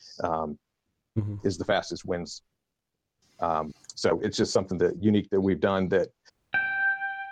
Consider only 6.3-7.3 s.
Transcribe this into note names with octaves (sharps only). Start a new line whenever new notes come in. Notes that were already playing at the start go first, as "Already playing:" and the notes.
G5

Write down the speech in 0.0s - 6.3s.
um, Mhm. is the fastest wins. Um, so it's just something that unique that we've done that